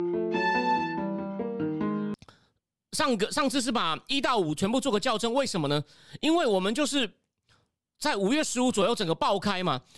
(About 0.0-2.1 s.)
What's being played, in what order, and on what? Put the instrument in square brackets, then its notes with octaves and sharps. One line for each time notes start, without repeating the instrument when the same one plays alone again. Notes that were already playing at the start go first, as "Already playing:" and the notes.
Already playing: [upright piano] F3
A3
[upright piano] F#3 [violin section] A5
[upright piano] B3
E3
G3
G3
A#3
D#3
G#3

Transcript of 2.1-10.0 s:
上个上次是把一到五全部做个校正，为什么呢？因为我们就是在五月十五左右整个爆开嘛，